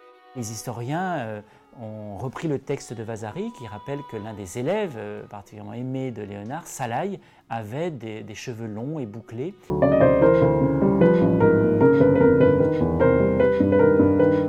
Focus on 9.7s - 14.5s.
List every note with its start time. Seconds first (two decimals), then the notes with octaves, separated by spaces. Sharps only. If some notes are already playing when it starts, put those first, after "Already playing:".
Already playing: D2 F#3
9.82 C#3 D5
9.92 D#5
10.00 D2 C5 D5
10.21 E3 A#4 C5
10.42 D2
10.61 C#3
10.82 G3
11.01 F3 B4
11.21 A1
11.40 G#2 A#4
11.61 A#3
11.81 C#3 A#4
12.00 G1 B4
12.15 B4
12.20 F2 A#4
12.40 G1 B4
12.60 D#3 B4
12.80 E2
13.00 C3 A#4 C5
13.20 G3
13.40 G3 B4
13.60 G2
13.72 B4
13.79 D#3 A#4
13.99 G2
14.19 D#3 B4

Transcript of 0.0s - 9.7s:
Les historiens euh, ont repris le texte de Vasari qui rappelle que l'un des élèves euh, particulièrement aimés de Léonard, Salaï, avait des, cheveux longs et bouclés